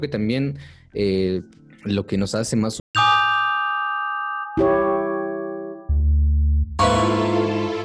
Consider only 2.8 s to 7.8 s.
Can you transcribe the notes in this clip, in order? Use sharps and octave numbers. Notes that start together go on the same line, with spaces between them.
G#5 D6 D#6 G6 F7
E4 G4 C#5
D2
G#2 A#3 E4 F4 A4 B4 E5 C#6